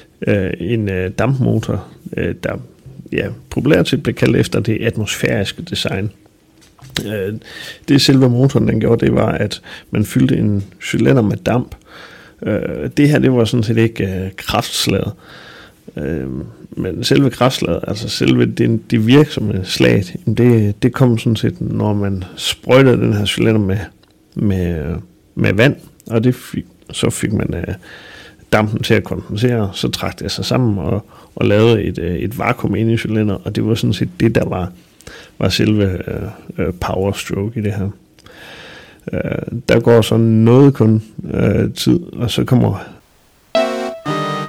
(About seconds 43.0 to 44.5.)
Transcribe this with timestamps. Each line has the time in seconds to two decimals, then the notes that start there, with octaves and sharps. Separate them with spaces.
43.55 A#3 C4 F#4 E5
44.06 D3 D#3 G3 D#5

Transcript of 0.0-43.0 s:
øh, en øh, dampmotor, øh, der ja, populært set blev kaldt efter det atmosfæriske design. Øh, det selve motoren den gjorde, det var, at man fyldte en cylinder med damp. Øh, det her, det var sådan set ikke øh, kraftslaget. Øh, Øh, men selve kraftslaget, altså selve det, det virksomme slag, det, det kom sådan set, når man sprøjtede den her cylinder med, med, med vand, og det fik, så fik man øh, dampen til at kondensere, så trak det sig sammen og, og lavede et, øh, et vakuum inde i cylinderen, og det var sådan set det, der var, var selve øh, øh, power stroke i det her. Øh, der går så noget kun øh, tid, og så kommer